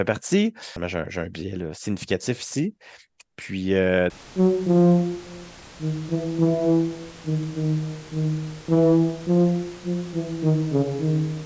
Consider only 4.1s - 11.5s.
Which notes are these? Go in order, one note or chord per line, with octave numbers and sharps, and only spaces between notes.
F#3
F3
D#3
E3
E3
D#3
D#3
D#3
E3
F3
F3
E3
D#3
C#3
D#3